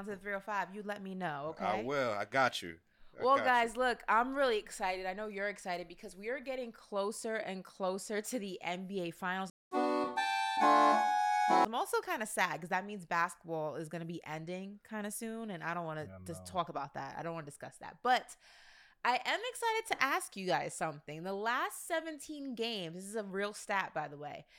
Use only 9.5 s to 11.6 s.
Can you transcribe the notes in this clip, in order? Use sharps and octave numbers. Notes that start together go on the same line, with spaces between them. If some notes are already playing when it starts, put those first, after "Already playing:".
B3 D4 F#4
G5 A5
A3 D4 F4 F#5 G#5
F#3 A3 C4 E4